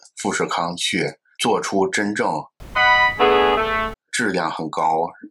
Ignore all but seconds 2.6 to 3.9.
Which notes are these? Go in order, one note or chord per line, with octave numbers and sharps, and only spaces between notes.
D#5 F#5 B5
A3 B3 D4 G#4
A3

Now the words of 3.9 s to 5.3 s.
质量很高、